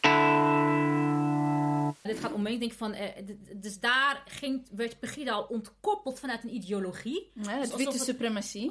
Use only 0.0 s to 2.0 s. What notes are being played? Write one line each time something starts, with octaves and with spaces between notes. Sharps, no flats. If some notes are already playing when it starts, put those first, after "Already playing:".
D3 E4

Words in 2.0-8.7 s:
Dit gaat om mening, denk van... dus daar ging, werd Pegida al ontkoppeld vanuit een ideologie. Ja, het alsof witte suprematie.